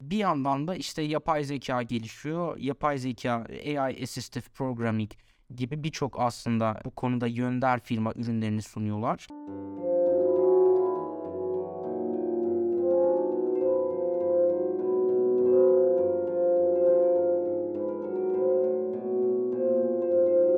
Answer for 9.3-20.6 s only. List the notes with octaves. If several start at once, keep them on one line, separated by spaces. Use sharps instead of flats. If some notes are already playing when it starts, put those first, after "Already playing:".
Already playing: D4
G2
F3
F#2 D#4
E4
F#3 G#4
F#2 F4
E4
D#4
E3 E4
F#2
F#3
A#2 D#4
A#2
G2
G2
C4
C#4
B2 D4
D#4
B2 F#4
A4
C5
F#2 B4
F3
B4
G#2 C5
F#3
B2 B4
B2
F#2 B4
C5
B4
F3
G2 A#4
F3
F#2
C5
F3 B4
A#4
G#2 A4
G#2
G#2 B4
A#4
F#3 A4
A#4
A2 B4 C5
A2
B2
B2
A#2 C5
C5
A#2
C5
G#2
C5
F#3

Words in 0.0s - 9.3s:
Bir yandan da işte yapay zeka gelişiyor. Yapay zeka, AI assistive programming gibi birçok aslında bu konuda yönder firma ürünlerini sunuyorlar.